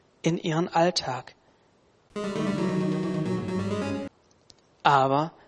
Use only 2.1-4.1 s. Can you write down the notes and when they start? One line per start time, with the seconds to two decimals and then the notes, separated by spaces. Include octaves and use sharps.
2.16 G#3
2.24 G3
2.35 D#3 A3
2.46 D3 G3
2.58 E3 F#3
2.69 D#3
2.81 D#3
2.92 D#3
3.03 E3
3.14 D#3
3.26 A#2 F#3
3.37 G#2
3.48 G2 F#3
3.59 G#2 G3
3.69 G2 G#3
3.82 C#4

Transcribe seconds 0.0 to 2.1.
in ihren Alltag